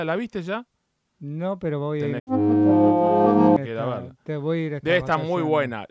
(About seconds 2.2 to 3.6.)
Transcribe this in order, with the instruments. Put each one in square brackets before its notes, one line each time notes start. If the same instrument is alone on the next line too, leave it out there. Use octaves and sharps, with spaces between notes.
[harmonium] G#2 C4
A#3
F3 G3
G#3
G#2 G#3
A#3
F3 A#3